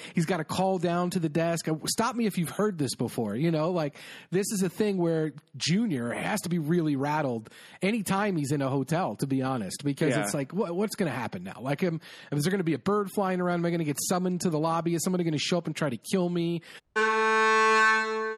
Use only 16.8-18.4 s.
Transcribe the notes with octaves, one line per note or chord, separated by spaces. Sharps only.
A3